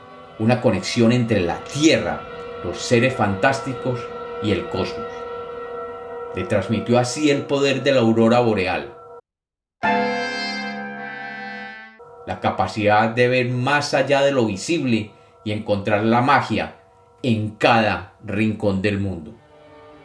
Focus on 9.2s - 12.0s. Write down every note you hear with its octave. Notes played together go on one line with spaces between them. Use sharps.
C#2 B3 C5 F5 G5 A5
A3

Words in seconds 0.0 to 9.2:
una conexión entre la Tierra, los seres fantásticos y el cosmos. Le transmitió así el poder de la aurora boreal,